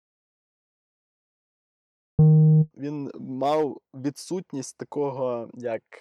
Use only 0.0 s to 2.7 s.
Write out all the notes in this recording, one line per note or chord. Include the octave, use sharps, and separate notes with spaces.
D#3